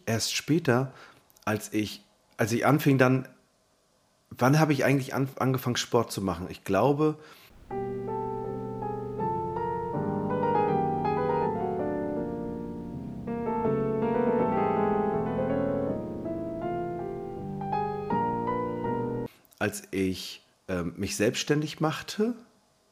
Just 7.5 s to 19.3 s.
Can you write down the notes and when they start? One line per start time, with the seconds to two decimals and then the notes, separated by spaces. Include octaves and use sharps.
7.70 B2 G3 A#3 G4 G5
8.07 A4 A5
8.44 B2 G3 C4 A4 A5
8.82 G#4 G#5
9.18 F#2 C#3 F3 A4 A5
9.56 A#4 A#5
9.93 G#2 D#3 G3 A#3 D4
10.30 B4 B5
10.43 A#4 A#5
10.55 G#4 G#5
10.68 F#2 D#3 F#3 A#3 G4 G5
11.05 G#4 G#5
11.17 B4 B5
11.29 A#4 A#5
11.41 A2 F#3 A3 C4 A4 A5
11.55 F5
11.60 F#4 F#5
11.79 D4 D5
12.16 F2 C#3 F3 A#3 A#4
12.90 E2 C3 E3 G3
13.27 A#3 A#4
13.46 A3 A4
13.64 C#2 C#3 F#3 A3 B3 A4
14.02 A#3 A#4
14.14 B3 B4
14.27 A3 A4
14.38 G#2 E3 G3 A3 C4 A4
14.52 G4
14.57 G#3 G#4
14.76 G#3 G#4
15.13 E2 B2 G#3 A3 C4 A4
15.26 B3 B4
15.38 C4 C5
15.50 C#4 C#5
15.87 G#2 F3 A#3 D#4 D#5
16.25 E4 E5
16.61 C3 E3 A3 F4 F5
16.99 G4 G5
17.36 G2 D3 G3
17.61 G5
17.72 G#4 G#5
18.10 A#2 F3 A#3 D4 A#4 A#5
18.47 B4 B5
18.84 B2 G#3 B3 D4 A#4 A#5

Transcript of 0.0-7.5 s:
erst später, als ich, als ich anfing dann wann habe ich eigentlich an, angefangen, Sport zu machen? Ich glaube,